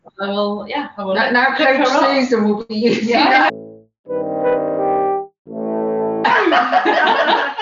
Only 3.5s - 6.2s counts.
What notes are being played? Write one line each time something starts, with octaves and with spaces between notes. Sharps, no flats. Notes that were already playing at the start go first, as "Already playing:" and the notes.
Already playing: A1 A2 E3
G2 D#3 G3 C4 B4
B4
G4
A1 A2 E3 A3